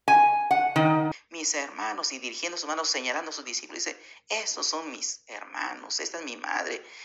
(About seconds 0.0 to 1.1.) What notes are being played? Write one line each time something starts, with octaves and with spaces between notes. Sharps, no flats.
G#5
F#5
D#3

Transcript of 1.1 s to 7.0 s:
mis hermanos, y dirigiendo sus manos, señalando a sus discípulos, dice, estos son mis hermanos, esta es mi madre,